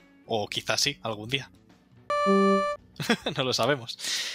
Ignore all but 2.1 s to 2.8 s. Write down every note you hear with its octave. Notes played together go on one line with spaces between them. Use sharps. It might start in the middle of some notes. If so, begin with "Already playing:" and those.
Already playing: D5
G3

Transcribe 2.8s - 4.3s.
no lo sabemos.